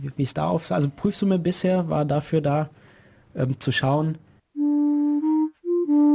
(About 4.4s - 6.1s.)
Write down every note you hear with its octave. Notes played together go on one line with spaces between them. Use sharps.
D4
D#4
F4
D4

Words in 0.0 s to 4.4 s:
wie es da auf, also Prüfsumme bisher war dafür da, ähm, zu schauen,